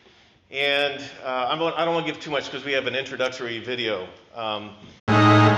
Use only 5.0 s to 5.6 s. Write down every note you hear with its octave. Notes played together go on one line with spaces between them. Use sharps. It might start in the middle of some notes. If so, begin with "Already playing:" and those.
A2 G#3 D#4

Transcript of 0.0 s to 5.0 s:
And uh, I don't want to give too much because we have an introductory video. Um,